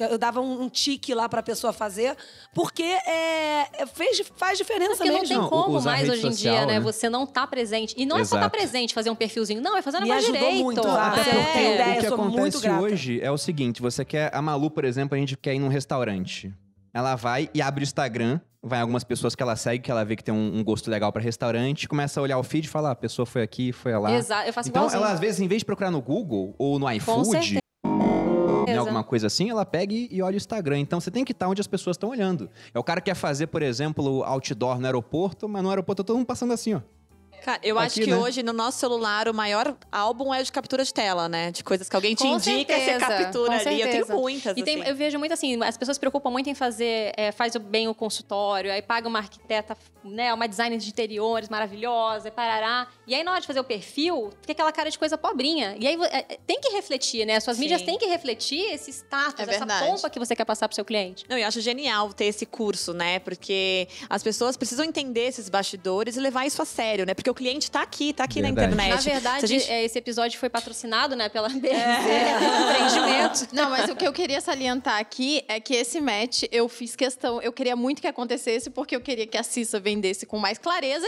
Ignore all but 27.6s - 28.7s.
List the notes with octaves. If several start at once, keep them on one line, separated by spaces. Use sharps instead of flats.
G#1
F#1
F3
C#2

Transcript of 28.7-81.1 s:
né, alguma coisa assim, ela pega e, e olha o Instagram. Então, você tem que estar onde as pessoas estão olhando. É o cara que quer fazer, por exemplo, outdoor no aeroporto, mas no aeroporto tá todo mundo passando assim, ó. Cara, eu Aqui, acho que né? hoje no nosso celular o maior álbum é de captura de tela, né? De coisas que alguém te Com indica e você certeza, captura ali. Eu certeza. tenho muitas. E tem- assim. eu vejo muito assim, as pessoas se preocupam muito em fazer, é, faz o- bem o consultório, aí paga uma arquiteta, né, uma designer de interiores maravilhosa, e parará. E aí na hora de fazer o perfil, fica aquela cara de coisa pobrinha. E aí é, é, tem que refletir, né? Suas Sim. mídias têm que refletir esse status, É essa verdade. pompa que você quer passar pro seu cliente. Não, eu acho genial ter esse curso, né? Porque as pessoas precisam entender esses bastidores e levar isso a sério, né? Porque o cliente tá aqui, tá aqui Verdade. na internet. Na verdade, gente- é, esse episódio foi patrocinado, né, pela BRZ, empreendimento. Não, mas o que eu queria salientar aqui é que esse match eu fiz questão, eu queria muito que acontecesse porque eu queria que a Cissa vendesse com mais clareza